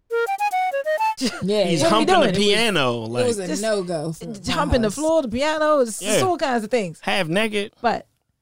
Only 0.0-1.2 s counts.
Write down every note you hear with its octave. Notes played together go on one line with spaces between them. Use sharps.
A#4
G5
G#5
F#5
C#5
D#5
A5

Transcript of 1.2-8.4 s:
Yeah, He's what are humping the doing? It was- piano It like was a Just- no go. humping the floor the piano it's Yeah. all kinds of things half naked. But